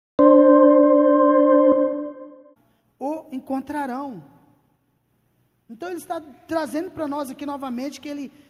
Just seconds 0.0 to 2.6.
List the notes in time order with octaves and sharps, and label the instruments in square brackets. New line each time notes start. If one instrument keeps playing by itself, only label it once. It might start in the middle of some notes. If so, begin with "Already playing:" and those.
[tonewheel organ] D4 C5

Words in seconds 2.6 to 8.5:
O encontrarão. Então ele está trazendo para nós aqui novamente que ele,